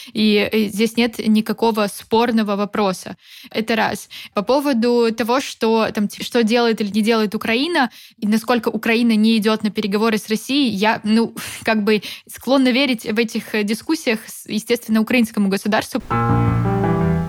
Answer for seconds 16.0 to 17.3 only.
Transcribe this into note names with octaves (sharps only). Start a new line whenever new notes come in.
A#2 E6
A#1
A#1
G3
E3
E2